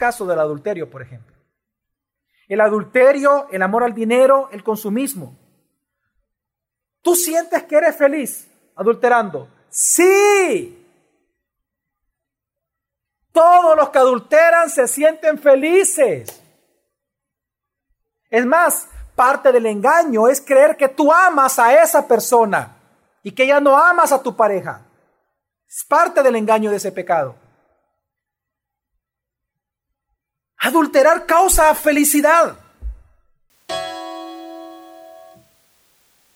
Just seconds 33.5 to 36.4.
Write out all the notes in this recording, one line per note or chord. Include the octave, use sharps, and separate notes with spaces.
E4 F#4 C#5 G#5